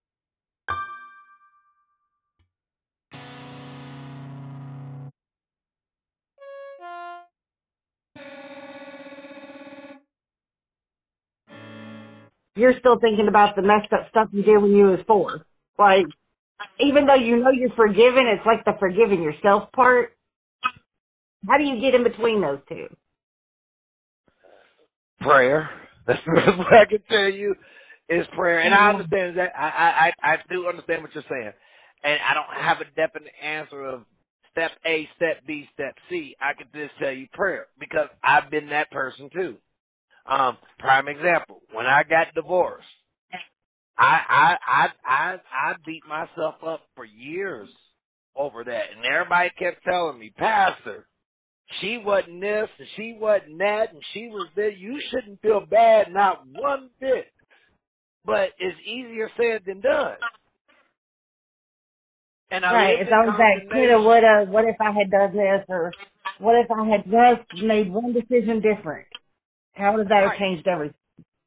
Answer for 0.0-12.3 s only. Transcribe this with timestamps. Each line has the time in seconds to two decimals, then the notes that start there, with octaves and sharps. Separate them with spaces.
0.68 D6 G6
3.14 C#3 B3
6.39 C#5
6.80 F4
8.16 C#4 D4
11.48 A2 E3 A3 C#4 D4 G#4